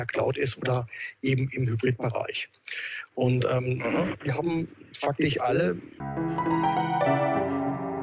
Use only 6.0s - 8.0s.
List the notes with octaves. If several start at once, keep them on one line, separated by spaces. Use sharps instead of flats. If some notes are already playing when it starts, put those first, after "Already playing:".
Already playing: C#2
E3
B5
E3 A#5
G5
E3 F#5
D5
C#3 E5
F#2 G4
C#3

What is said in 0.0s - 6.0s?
der Cloud ist oder eben im Hybridbereich. Und ähm, mhm. wir haben faktisch alle